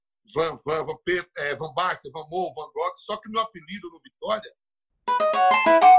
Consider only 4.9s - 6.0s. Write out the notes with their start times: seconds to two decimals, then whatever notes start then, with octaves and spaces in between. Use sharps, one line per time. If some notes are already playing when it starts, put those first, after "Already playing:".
5.08 B4
5.20 D#5
5.33 C#5 F#5
5.51 A5 C6
5.66 E4 B4
5.81 F#5 G5 C6 D6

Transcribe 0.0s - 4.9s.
Van, Van, Van, é, Van Basten, Van Moll, Van Gogh, só que meu apelido no Vitória